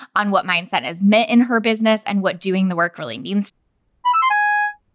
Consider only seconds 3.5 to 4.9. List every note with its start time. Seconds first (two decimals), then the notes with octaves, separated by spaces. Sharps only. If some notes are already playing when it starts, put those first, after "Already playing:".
4.05 B5
4.14 E6
4.22 C6
4.30 G#5